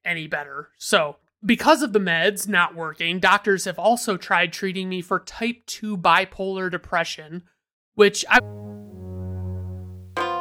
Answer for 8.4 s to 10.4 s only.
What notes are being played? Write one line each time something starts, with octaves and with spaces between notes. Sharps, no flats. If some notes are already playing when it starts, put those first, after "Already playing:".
Already playing: G#2 G#3
F#2 F#3
F3 B3 F4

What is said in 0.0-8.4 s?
any better. So, because of the meds not working, doctors have also tried treating me for type 2 bipolar depression, which I